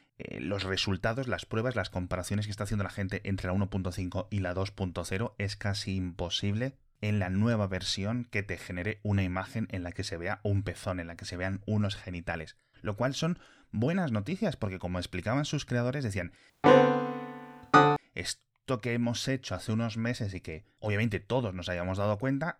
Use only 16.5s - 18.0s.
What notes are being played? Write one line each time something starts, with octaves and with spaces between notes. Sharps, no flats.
D3 B3 C4
D3 D#6 F#6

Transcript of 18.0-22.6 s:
esto que hemos hecho hace unos meses y que obviamente todos nos hayamos dado cuenta